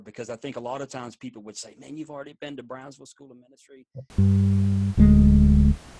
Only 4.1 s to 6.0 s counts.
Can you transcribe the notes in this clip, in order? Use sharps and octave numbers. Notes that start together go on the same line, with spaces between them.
G2
D1 D2 G#3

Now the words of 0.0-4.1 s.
Because i think a lot of times people would say man you've already been to brownsville school of ministry.